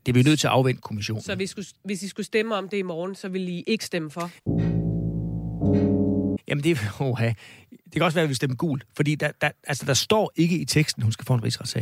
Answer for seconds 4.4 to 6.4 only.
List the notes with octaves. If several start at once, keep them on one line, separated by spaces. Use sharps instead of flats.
A#1 A2 E3
G2 D#3 G#3 C#4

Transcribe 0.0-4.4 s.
Det bliver nødt til at afvente kommissionen. Så hvis, skulle, hvis I skulle stemme om det i morgen, så vil I ikke stemme for?